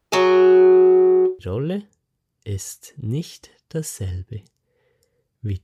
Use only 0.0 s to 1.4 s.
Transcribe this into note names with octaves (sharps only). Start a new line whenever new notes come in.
F#3 F#4 G#4